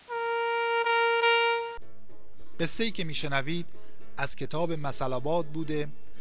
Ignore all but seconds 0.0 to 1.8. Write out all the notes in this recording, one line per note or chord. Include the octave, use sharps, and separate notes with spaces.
A#4
A#4
A#4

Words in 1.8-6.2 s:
قصه ای که می شنوید از کتاب مسلاباد بوده